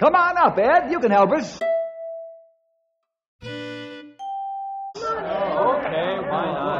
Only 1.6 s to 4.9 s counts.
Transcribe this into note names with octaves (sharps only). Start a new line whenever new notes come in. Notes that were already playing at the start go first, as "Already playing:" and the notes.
E5
A#2 D4 B4
G5